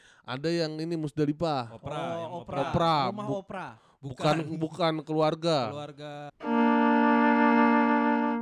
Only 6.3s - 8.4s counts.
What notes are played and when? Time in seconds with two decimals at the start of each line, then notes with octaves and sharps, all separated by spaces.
6.45 A#3 D4